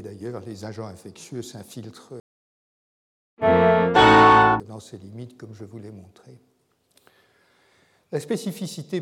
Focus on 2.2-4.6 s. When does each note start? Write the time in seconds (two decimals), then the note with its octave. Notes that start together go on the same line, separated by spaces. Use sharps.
3.42 F2 A3 A#3 E5
3.95 A1 A2 D#4 F#4 A4 F#5 A5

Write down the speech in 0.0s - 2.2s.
d'ailleurs les agents infectieux s'infiltrent